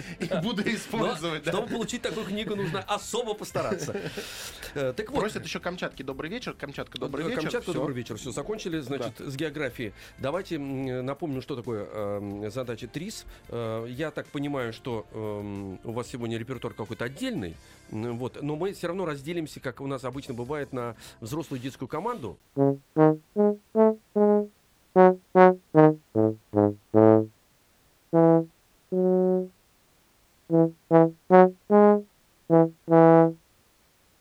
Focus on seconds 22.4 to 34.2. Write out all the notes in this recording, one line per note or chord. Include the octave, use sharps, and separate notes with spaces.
C#3
D#3
G#3
A3
G#3
F#3
F#3
D#3
A2
G#2
A2
E3
F#3
E3
E3
F#3
G#3
E3
E3